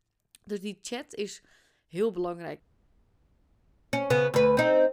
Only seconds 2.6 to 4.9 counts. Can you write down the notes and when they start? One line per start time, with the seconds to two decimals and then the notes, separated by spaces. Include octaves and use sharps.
3.93 C#4
4.10 C#3 B3
4.34 D2 B4
4.57 C4 D#4